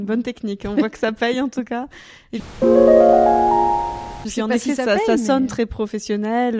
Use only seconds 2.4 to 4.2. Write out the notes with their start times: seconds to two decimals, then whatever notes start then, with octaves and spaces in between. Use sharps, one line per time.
2.62 A#3 F4 G#4 C5
2.76 C#5
2.88 D#5
3.00 F5
3.13 F#5
3.26 G#5
3.39 G#5
3.51 A#5